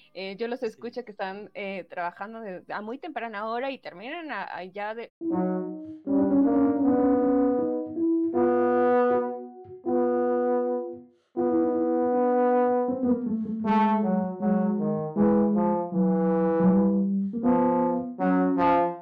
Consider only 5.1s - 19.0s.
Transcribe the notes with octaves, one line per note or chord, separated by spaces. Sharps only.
E4
F#3 D#4
G3 C#4
D4
C#4
A#3 D4
C#4
D4
C#4
B3
D4
C#4
D4
C#4
D#4
E4
B3 F4
F#4
B3 F4
B3 F4
E4
D#4
E4
D4
C4
B3
A#3
A3
A3
G#3 A3
F#3
F#3 G#3
D#3
E3 G#3
F3
E3 F#3
F#3
G3
A#3
F3 B3
F#3 C#4
F3